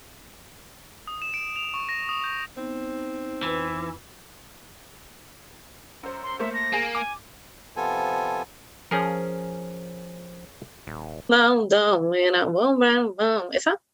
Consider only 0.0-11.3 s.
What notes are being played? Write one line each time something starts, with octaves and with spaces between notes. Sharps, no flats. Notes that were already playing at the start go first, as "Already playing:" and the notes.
D#6
E7
D7
F7
C#6
A#6
D#6
G6
B3 C4 D#4
F2 E3 B4
F#2 C5
C6
A3 A#3 C5 E5
A#6
A#3 G#4 G#5
G#5 D6
C3 F3 B3 F4 A4 G#5
F3 C#4 G#4 A#4
D#1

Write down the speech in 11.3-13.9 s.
down, down, when I down. Esa,